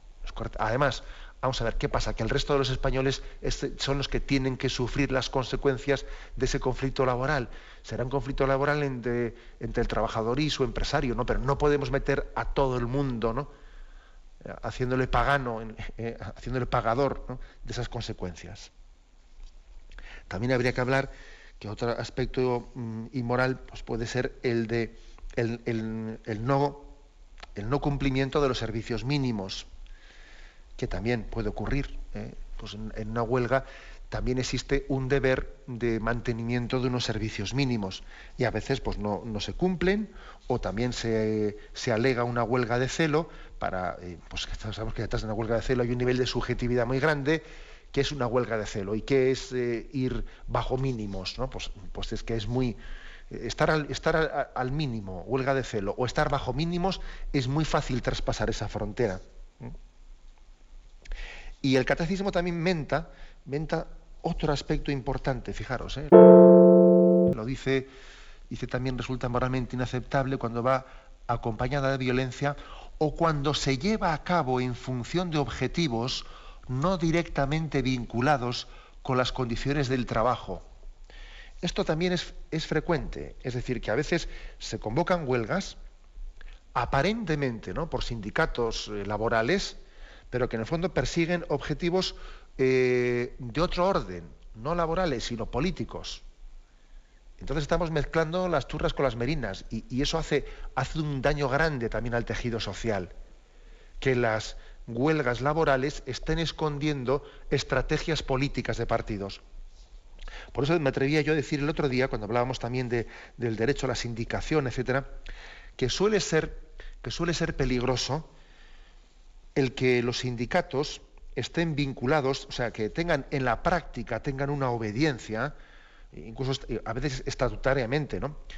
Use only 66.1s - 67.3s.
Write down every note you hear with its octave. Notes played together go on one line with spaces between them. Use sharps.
F#3 F4 A4 A#4 C5 E5